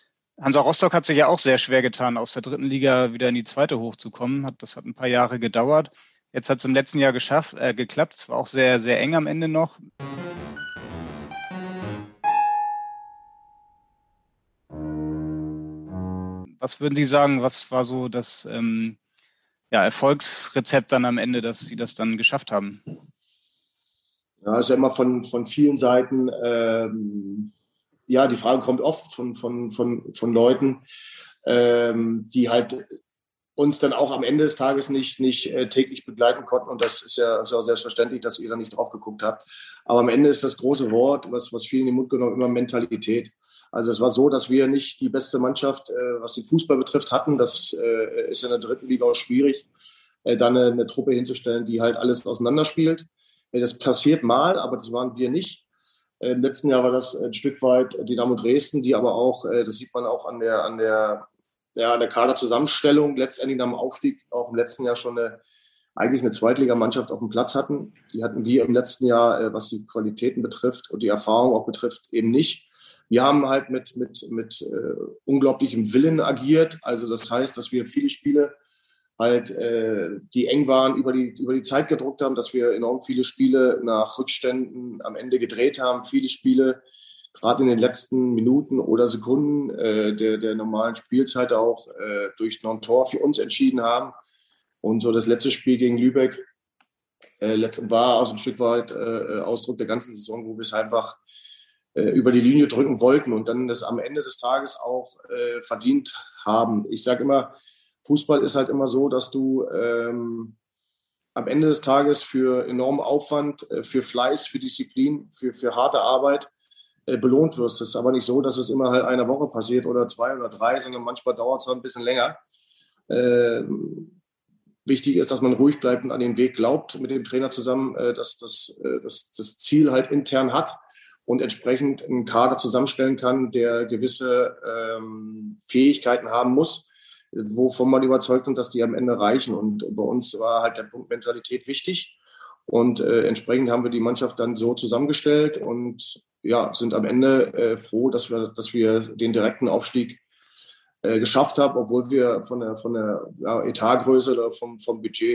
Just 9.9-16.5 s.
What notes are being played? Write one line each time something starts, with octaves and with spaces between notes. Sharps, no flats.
C#3
F3
D2
F#6
A#1
E2
D2
G5
F#3
G#2
G#5 A5
D#2
F#2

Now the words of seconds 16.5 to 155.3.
Was würden Sie sagen, was war so das ähm, ja, Erfolgsrezept dann am Ende, dass Sie das dann geschafft haben? Ja, ist ja immer von, von vielen Seiten, ähm, ja, die Frage kommt oft von, von, von, von Leuten, ähm, die halt uns dann auch am Ende des Tages nicht, nicht äh, täglich begleiten konnten. Und das ist ja, ist selbstverständlich, dass ihr da nicht drauf geguckt habt. Aber am Ende ist das große Wort, was, was vielen in den Mund genommen, immer Mentalität. Also es war so, dass wir nicht die beste Mannschaft, äh, was den Fußball betrifft, hatten. Das äh, ist in der dritten Liga auch schwierig, äh, dann eine, eine Truppe hinzustellen, die halt alles auseinanderspielt. Das passiert mal, aber das waren wir nicht. Äh, Im letzten Jahr war das ein Stück weit Dynamo Dresden, die aber auch, äh, das sieht man auch an der, an der, ja, an der Kaderzusammenstellung, letztendlich nach dem Aufstieg auch im letzten Jahr schon eine, eigentlich eine Zweitligamannschaft auf dem Platz hatten. Die hatten wir im letzten Jahr, äh, was die Qualitäten betrifft und die Erfahrung auch betrifft, eben nicht. Wir haben halt mit, mit, mit äh, unglaublichem Willen agiert. Also das heißt, dass wir viele Spiele halt äh, die eng waren, über die, über die Zeit gedruckt haben, dass wir enorm viele Spiele nach Rückständen am Ende gedreht haben, viele Spiele gerade in den letzten Minuten oder Sekunden äh, der, der normalen Spielzeit auch äh, durch Non-Tor für uns entschieden haben. Und so das letzte Spiel gegen Lübeck äh, war auch ein Stück weit äh, Ausdruck der ganzen Saison, wo wir es einfach äh, über die Linie drücken wollten und dann das am Ende des Tages auch äh, verdient haben. Ich sage immer, Fußball ist halt immer so, dass du ähm, am Ende des Tages für enormen Aufwand, äh, für Fleiß, für Disziplin, für, für harte Arbeit äh, belohnt wirst. Es ist aber nicht so, dass es immer halt eine Woche passiert oder zwei oder drei, sondern manchmal dauert es halt ein bisschen länger. Ähm, wichtig ist, dass man ruhig bleibt und an den Weg glaubt mit dem Trainer zusammen, äh, dass, dass, äh, dass das Ziel halt intern hat und entsprechend einen Kader zusammenstellen kann, der gewisse ähm, Fähigkeiten haben muss, wovon man überzeugt sind, dass die am Ende reichen. Und bei uns war halt der Punkt Mentalität wichtig. Und äh, entsprechend haben wir die Mannschaft dann so zusammengestellt und ja, sind am Ende äh, froh, dass wir, dass wir den direkten Aufstieg äh, geschafft haben, obwohl wir von der, von der ja, Etatgröße oder vom, vom Budget